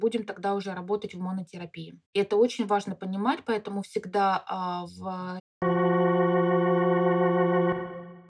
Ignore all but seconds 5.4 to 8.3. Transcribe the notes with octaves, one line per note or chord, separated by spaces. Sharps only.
F3 F#4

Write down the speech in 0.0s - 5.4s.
будем тогда уже работать в монотерапии. И это очень важно понимать, поэтому всегда а, в